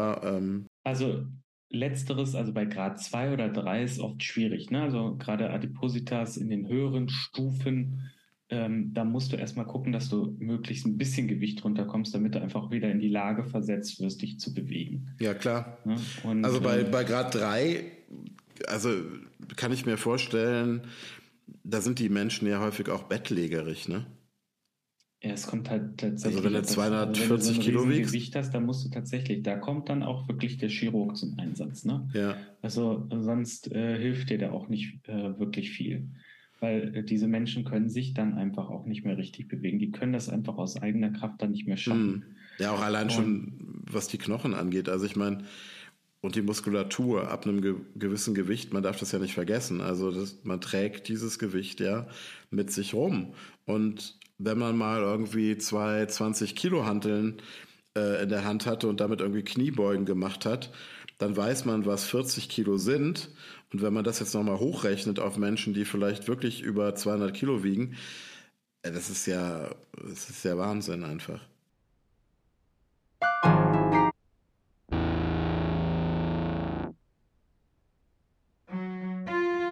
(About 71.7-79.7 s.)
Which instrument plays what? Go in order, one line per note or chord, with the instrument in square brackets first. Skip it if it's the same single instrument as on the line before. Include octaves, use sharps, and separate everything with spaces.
[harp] F5 D6 F#6
G#1 F3 F#3 F4 G#5 C6
E4
D#4 G4 A#5 C7
[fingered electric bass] A1 E2 E3
[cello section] F#3
F4